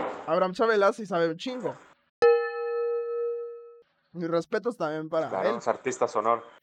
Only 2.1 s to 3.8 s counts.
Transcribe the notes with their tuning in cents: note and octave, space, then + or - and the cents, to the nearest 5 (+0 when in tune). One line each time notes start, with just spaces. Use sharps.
A#4 +20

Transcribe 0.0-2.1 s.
Abraham Chabelas, sí sabe un chingo.